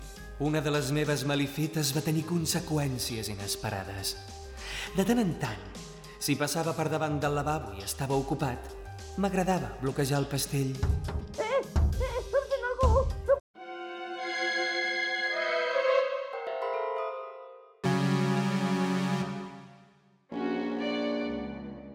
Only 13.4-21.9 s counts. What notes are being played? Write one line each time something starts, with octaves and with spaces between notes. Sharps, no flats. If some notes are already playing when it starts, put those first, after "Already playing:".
F4 C5 F#5
G#6 C7
B4 D#5 E5 G6 C#7
C5 C#5
A#4 C5 F#5 G5
G4 C5 E5 F5
G4 G#4 A#4 C5 B5 C6
A4 F5
C5 E5 D#6
C#3 F#3 G3
A#1 C#4 F#4
C#5 D5 F#5
C#2